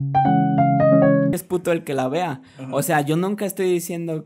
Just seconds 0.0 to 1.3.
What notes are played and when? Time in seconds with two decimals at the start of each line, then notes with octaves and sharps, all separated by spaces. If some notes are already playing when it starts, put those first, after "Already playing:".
Already playing: C#3
0.15 G5
0.25 E3 G#3 C#4 F#5
0.58 C#3 F5
0.80 D#5
0.91 E3 G#3 C#4
1.02 C#5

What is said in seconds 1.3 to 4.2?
es puto el que la vea. O sea, yo nunca estoy diciendo